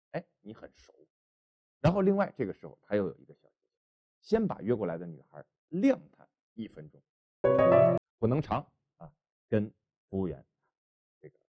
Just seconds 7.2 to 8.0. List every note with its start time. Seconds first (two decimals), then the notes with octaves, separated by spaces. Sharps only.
7.44 C3 B4 C#5
7.59 C#5 D#5
7.65 F3
7.72 D5 E5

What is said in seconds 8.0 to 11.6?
不能长，跟服务员这个